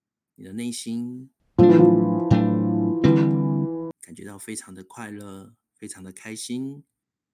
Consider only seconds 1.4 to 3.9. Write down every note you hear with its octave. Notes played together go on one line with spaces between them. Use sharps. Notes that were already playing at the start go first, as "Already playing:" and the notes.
A2 F3 F#3 A3 D4
E3
F3
A2 F#3 A3 D4
D3 E3 G3 C4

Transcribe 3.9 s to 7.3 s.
感觉到非常的快乐，非常的开心，